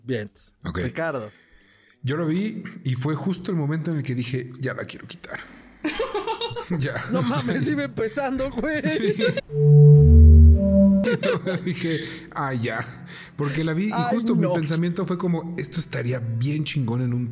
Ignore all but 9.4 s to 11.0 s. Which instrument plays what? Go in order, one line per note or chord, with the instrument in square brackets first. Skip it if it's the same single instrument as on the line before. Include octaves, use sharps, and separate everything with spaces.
[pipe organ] D3
D#2
G3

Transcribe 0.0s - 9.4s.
Bien. Ricardo. Yo lo vi y fue justo el momento en el que dije, ya la quiero quitar. ya. No mames, iba empezando, güey.